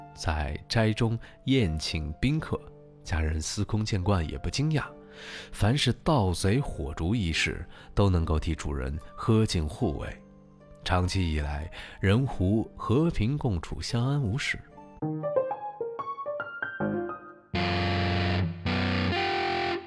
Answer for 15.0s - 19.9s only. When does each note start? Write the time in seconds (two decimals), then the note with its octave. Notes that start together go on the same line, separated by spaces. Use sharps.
15.02 D#3
15.23 D5
15.36 C5
15.51 G#5
15.80 A#4
15.99 C#6
16.26 D5
16.40 F6
16.62 G6
16.80 G#1
16.94 F4
17.09 D#6
17.55 F#2 F4
18.66 F#2 B3
19.12 F4 G4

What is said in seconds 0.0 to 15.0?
在斋中宴请宾客，家人司空见惯也不惊讶。凡是盗贼火烛一事，都能够替主人喝尽护卫。长期以来，人狐和平共处，相安无事。